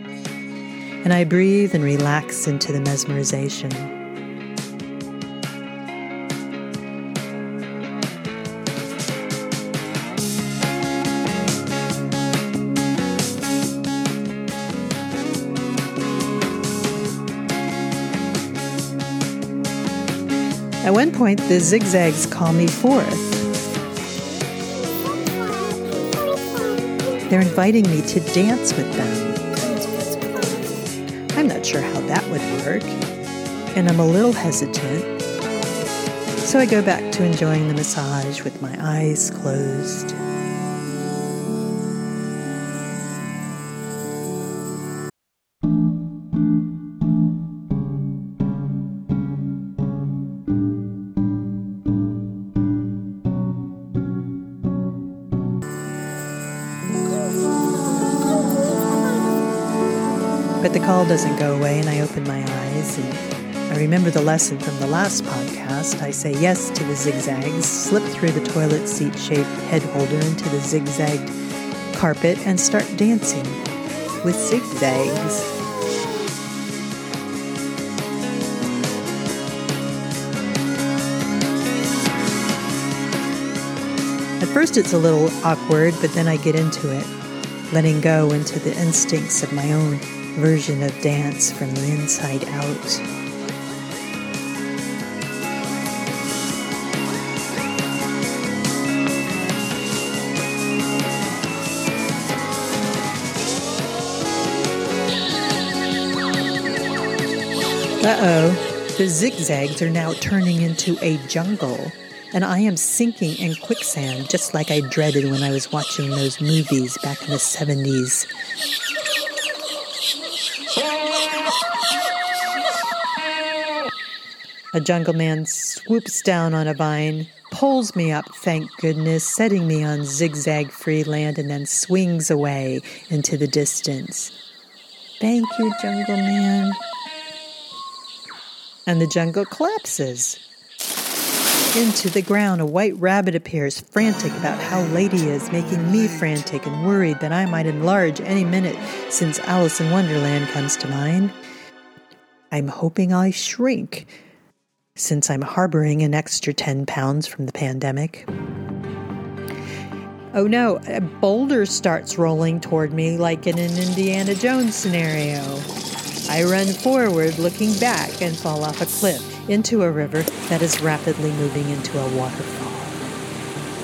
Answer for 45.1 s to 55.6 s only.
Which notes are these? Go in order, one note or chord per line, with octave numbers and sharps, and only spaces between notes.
E3 A3 D4
E3 A3 D4
E3 A3 D4
C#3 G3 C#4
C#3 G3 C#4
C#3 G3 C#4
C#3 G3 C#4
A2 G3 D4
A2 G3 D4
A2 G3 D4
A2 G3 D4
B2 F#3 C#4
B2 F#3 C#4
B2 F#3 C#4
B2 F#3 C#4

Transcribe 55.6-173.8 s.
But the call doesn't go away, and I open my eyes and I remember the lesson from the last podcast. I say yes to the zigzags, slip through the toilet seat shaped head holder into the zigzagged carpet, and start dancing with zigzags. At first, it's a little awkward, but then I get into it, letting go into the instincts of my own version of dance from the inside out. Uh oh, the zigzags are now turning into a jungle, and I am sinking in quicksand just like I dreaded when I was watching those movies back in the 70s. A jungle man swoops down on a vine, pulls me up, thank goodness, setting me on zigzag free land, and then swings away into the distance. Thank you, jungle man. And the jungle collapses. Into the ground, a white rabbit appears, frantic about how Lady is, making me frantic and worried that I might enlarge any minute since Alice in Wonderland comes to mind. I'm hoping I shrink since I'm harboring an extra 10 pounds from the pandemic. Oh no, a boulder starts rolling toward me like in an Indiana Jones scenario. I run forward, looking back, and fall off a cliff into a river that is rapidly moving into a waterfall.